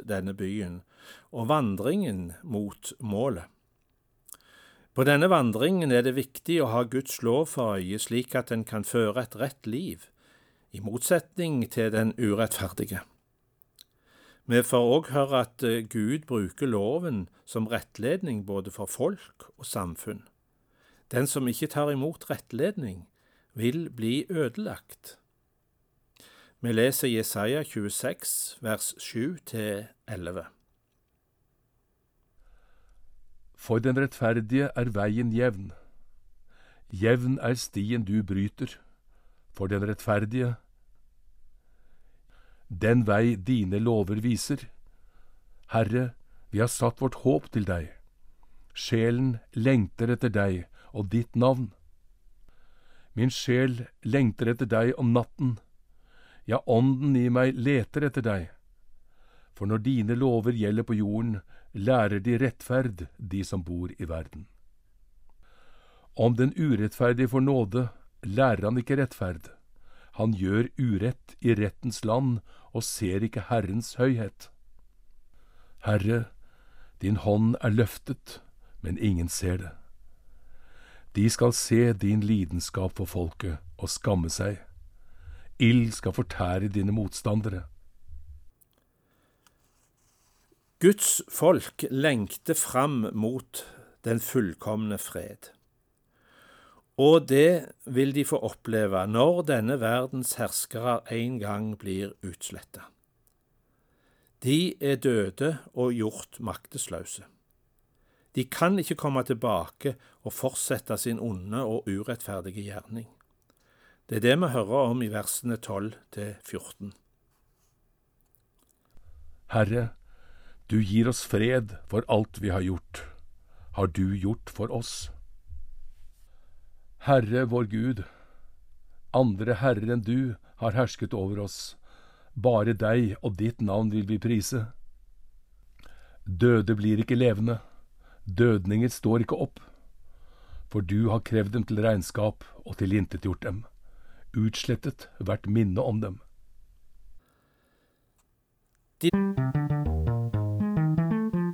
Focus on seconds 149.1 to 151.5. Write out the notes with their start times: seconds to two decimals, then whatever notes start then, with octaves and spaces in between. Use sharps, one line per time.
149.13 G3
149.37 C3
149.55 D3
149.70 D3
149.86 D#2
150.07 A#2
150.34 G#2
150.60 G#3
150.77 D#3
150.98 E3
151.11 A3
151.33 F3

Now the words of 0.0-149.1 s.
denne byen, og vandringen mot målet. På denne vandringen er det viktig å ha Guds lov for øye slik at en kan føre et rett liv, i motsetning til den urettferdige. Vi får òg høre at eh, Gud bruker loven som rettledning både for folk og samfunn. Den som ikke tar imot rettledning, vil bli ødelagt. Vi leser Jesaja 26, vers 7–11. For den rettferdige er veien jevn. Jevn er stien du bryter, for den rettferdige. Den vei dine lover viser. Herre, vi har satt vårt håp til deg. Sjelen lengter etter deg og ditt navn. Min sjel lengter etter deg om natten. Ja, ånden i meg leter etter deg. For når dine lover gjelder på jorden, lærer de rettferd, de som bor i verden. Om den urettferdige får nåde, lærer han ikke rettferd. Han gjør urett i rettens land og ser ikke Herrens høyhet. Herre, din hånd er løftet, men ingen ser det. De skal se din lidenskap for folket og skamme seg. Ild skal fortære dine motstandere. Guds folk lengter fram mot den fullkomne fred. Og det vil de få oppleve når denne verdens herskere en gang blir utsletta. De er døde og gjort maktesløse. De kan ikke komme tilbake og fortsette sin onde og urettferdige gjerning. Det er det vi hører om i versene 12 til 14. Herre, du gir oss fred for alt vi har gjort, har du gjort for oss. Herre vår Gud, andre herrer enn du har hersket over oss, bare deg og ditt navn vil vi prise. Døde blir ikke levende, dødninger står ikke opp, for du har krevd dem til regnskap og tilintetgjort dem, utslettet hvert minne om dem. De